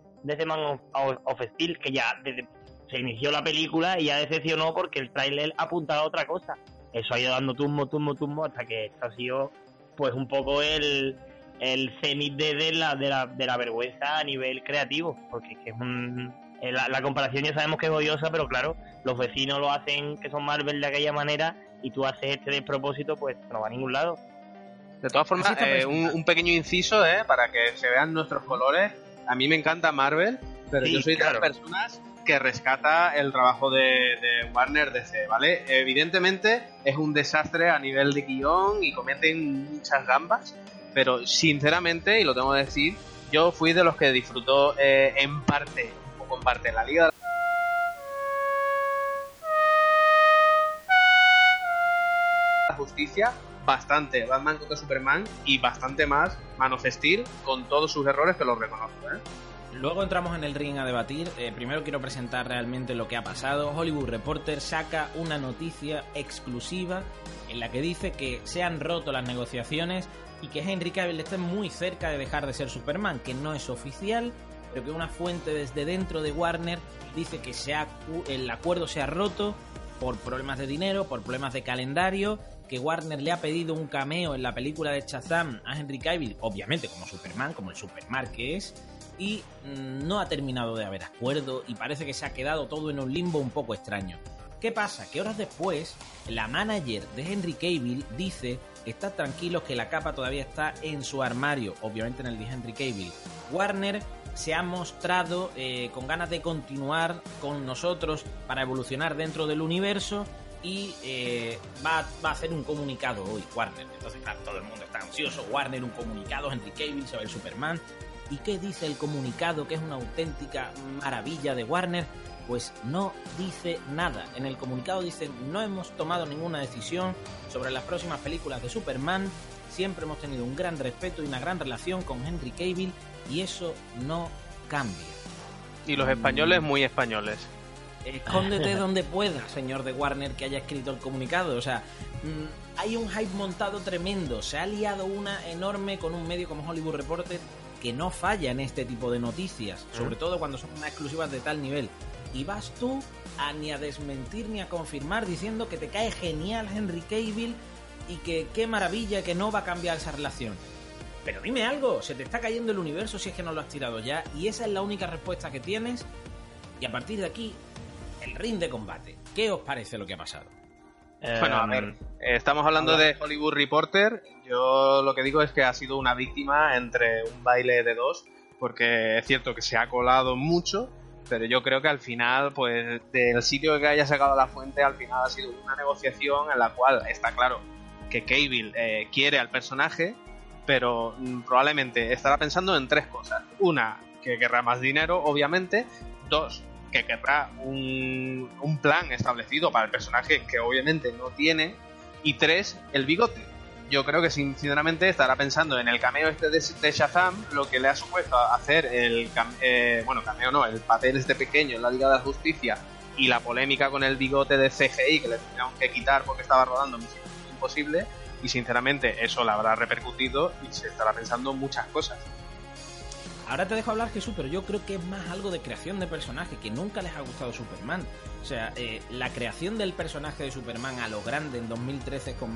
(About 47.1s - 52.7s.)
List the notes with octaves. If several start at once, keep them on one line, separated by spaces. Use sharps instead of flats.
F5
C#5
D#5
F#5
F5